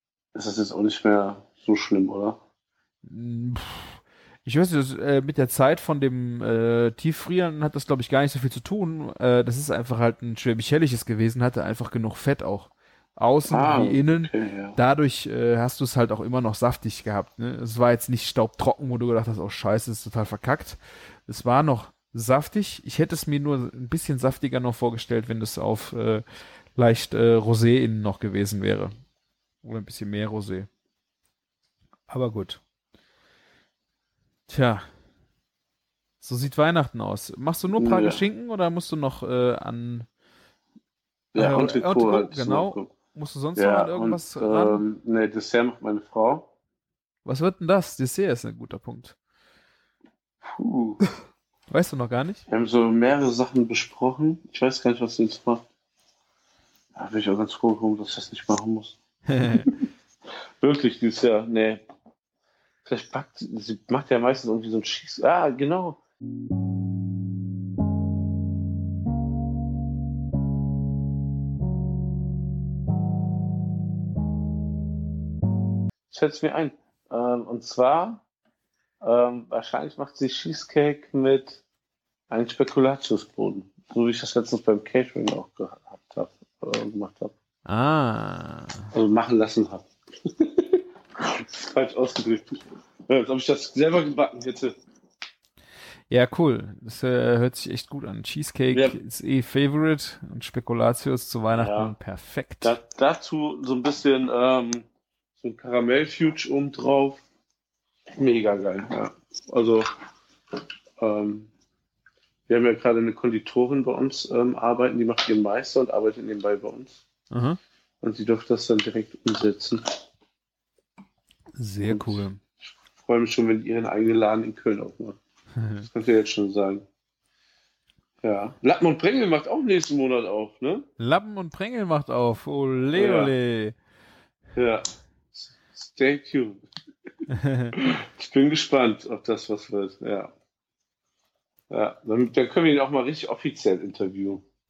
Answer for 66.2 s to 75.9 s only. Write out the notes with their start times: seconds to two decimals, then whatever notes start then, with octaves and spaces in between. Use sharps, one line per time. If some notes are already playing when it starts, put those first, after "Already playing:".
Already playing: A#2 A#3 C#4
66.50 G#2 F#3 C#4
67.78 F#2 D#3 G#3 C#4
69.06 C#2 C#3 A#3
70.32 C#2 C#3 G#3 C#4
71.59 C#2 C#3 F#3
72.87 G#2 D#3 F#3
74.15 D#2 D#3 G#3
75.42 G#2 F#3 A#3